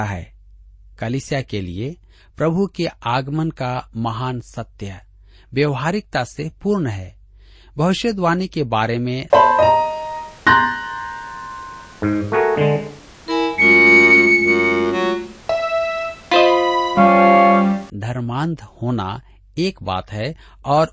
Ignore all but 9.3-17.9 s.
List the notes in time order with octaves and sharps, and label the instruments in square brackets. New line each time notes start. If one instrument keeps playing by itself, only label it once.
[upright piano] C5 A5 B5
D#5 A#5
A#5 C6 F#6 G6 A6 A#6
[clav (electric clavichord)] G#2
A3 F#4 G#4 A#4
D3 G#3
[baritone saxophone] E4 [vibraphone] A#4 G#5
[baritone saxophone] F#2 [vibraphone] G#3 A3 F4 [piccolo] C#7
[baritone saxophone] F#2
F#3
[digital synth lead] E5
[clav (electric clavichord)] F4 C5 D#5 [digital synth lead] B5
[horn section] F3 C#4 F5 [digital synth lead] G3